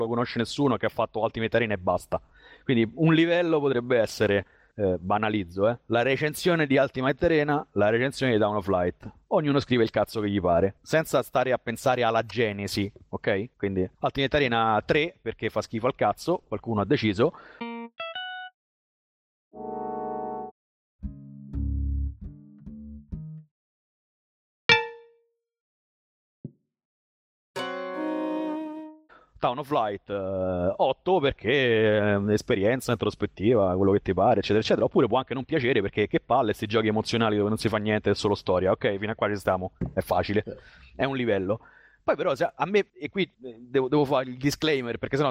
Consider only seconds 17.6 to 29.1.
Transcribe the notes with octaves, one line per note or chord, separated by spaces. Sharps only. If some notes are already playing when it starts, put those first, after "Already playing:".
A#3
E5
F#5
D2 G#3 A#3 D#4 F#4 A4
C#3 G#3
C#2 G#2
D3 G#3
D2
D#3
A#4 A5
F#3 C4 F#5
D#4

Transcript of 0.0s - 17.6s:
lo conosce nessuno, che ha fatto Ultimate Arena e basta. Quindi, un livello potrebbe essere. eh, banalizzo, eh, la recensione di Ultimate Arena, la recensione di Down of Light. Ognuno scrive il cazzo che gli pare, senza stare a pensare alla genesi, ok? Quindi Ultimate Arena 3 perché fa schifo al cazzo, qualcuno ha deciso.